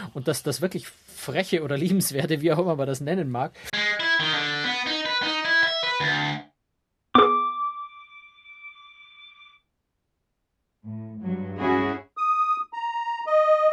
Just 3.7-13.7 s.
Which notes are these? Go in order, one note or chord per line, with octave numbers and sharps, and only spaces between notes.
G#3
E4
D#3
D3
B3
D#4
B4
D#4
E4
E5
B4
D2
B3 G#4 D6
A2
G2 F#3
C#4 E4 F#4 G#4
D#6
A#5
D#5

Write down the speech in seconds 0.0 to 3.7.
Und das das wirklich freche oder liebenswerte, wie auch immer man das nennen mag.